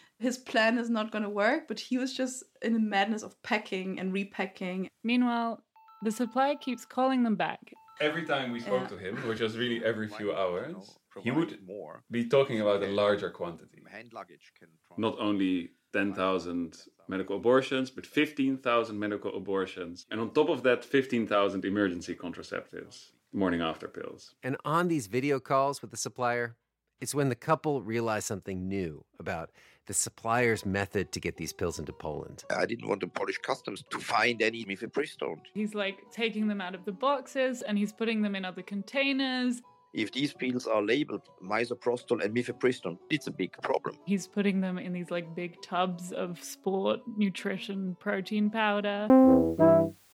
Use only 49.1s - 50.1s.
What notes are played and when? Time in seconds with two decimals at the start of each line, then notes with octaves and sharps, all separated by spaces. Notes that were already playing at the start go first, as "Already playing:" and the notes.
Already playing: C4
49.25 E2 E3
49.58 G2 E3 E4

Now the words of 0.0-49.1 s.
his plan is not going to work, but he was just in a madness of packing and repacking. Meanwhile, the supplier keeps calling them back. Every time we spoke Yeah. to him, which was really every few hours, he provide would more. be talking about a larger quantity. Hand luggage can Not only 10,000 medical abortions, but 15,000 medical abortions. And on top of that, 15,000 emergency contraceptives, morning after pills. And on these video calls with the supplier, it's when the couple realize something new about the supplier's method to get these pills into Poland. I didn't want the Polish customs to find any mifepristone. He's like taking them out of the boxes and he's putting them in other containers. If these pills are labeled misoprostol and mifepristone, it's a big problem. He's putting them in these like big tubs of sport nutrition protein powder.